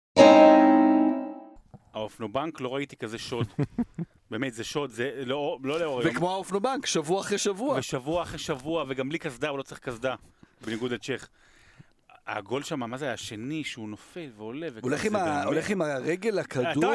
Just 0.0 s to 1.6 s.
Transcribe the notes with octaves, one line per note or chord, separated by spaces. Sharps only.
G#3 C4 C#4 D#4 E4